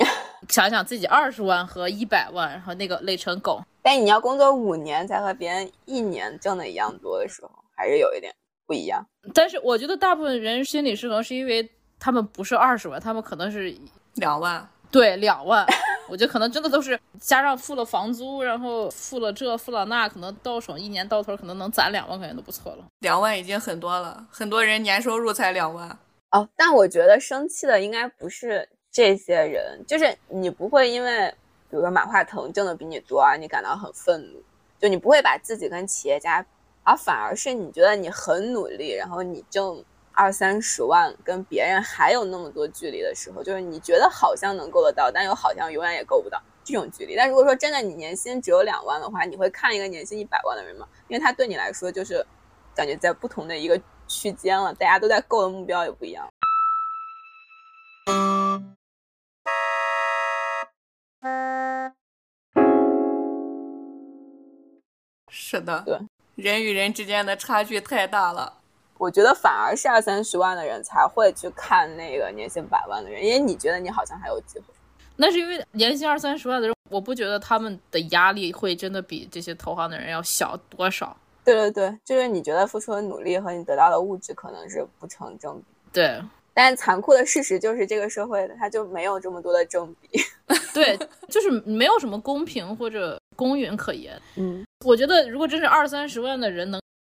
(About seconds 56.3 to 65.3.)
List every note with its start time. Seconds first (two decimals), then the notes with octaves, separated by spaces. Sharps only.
56.43 E6
58.07 G3 E4 D6
59.46 C#5 E5 A#5 D#6
61.24 C4
62.56 C4 C#4 E4 F#4 G#4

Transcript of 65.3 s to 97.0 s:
是的，对，人与人之间的差距太大了。我觉得反而是二三十万的人才会去看那个年薪百万的人，因为你觉得你好像还有机会。那是因为年薪二三十万的人。我不觉得他们的压力会真的比这些投行的人要小多少。对对对，就是你觉得付出的努力和你得到的物质可能是不成正比。对，但残酷的事实就是这个社会它就没有这么多的正比。对，就是没有什么公平或者公允可言。嗯，我觉得如果真是二三十万的人能。